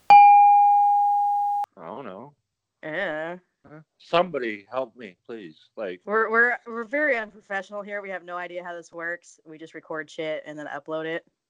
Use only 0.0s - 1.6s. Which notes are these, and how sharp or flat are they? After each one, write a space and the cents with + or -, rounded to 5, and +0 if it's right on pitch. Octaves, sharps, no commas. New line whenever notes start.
G#5 -30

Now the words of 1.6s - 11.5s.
I don't know. Yeah. Uh-huh. Somebody help me, please. Like, We're we're we're very unprofessional here. We have no idea how this works. We just record shit and then upload it.